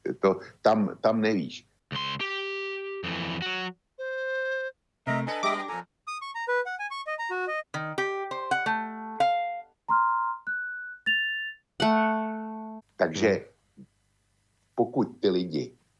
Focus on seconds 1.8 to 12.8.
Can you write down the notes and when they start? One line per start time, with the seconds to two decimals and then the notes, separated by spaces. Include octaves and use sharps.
1.92 C#2 C6
2.21 G4
3.04 F2 E3
3.42 F#3 F#4
3.98 C5
5.07 C3 A3 A#4 D#5 E5 A#5
5.27 D4 A4 B4 D#5 G#5
5.43 G3 B3 G4 D#5 E5 D6 A#6
5.56 G4
5.68 F2 A#2 A4 G#5 A#5
6.08 D#6
6.22 C#6
6.35 A#5
6.48 B4
6.66 F#5
6.79 G#5
6.91 C#6
7.07 D#5
7.19 A#5
7.31 F#4
7.48 D#5
7.74 D#3
7.98 G4
8.31 C5
8.51 F#5
8.66 A3
9.20 F5
9.89 A#5 C6 F6
10.47 F#6
11.06 A6 F7
11.80 A3 F#5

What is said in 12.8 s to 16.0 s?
Takže hmm pokud ty lidi